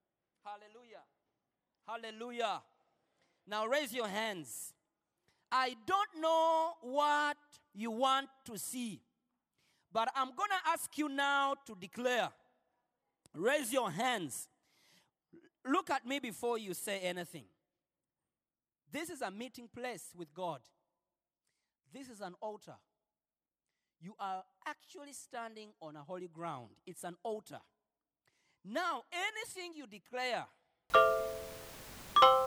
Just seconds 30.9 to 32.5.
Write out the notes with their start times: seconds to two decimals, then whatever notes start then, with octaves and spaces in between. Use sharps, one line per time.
30.94 A4 C5 E5 D6 F6
32.16 D6
32.22 C5 G5 C6 E6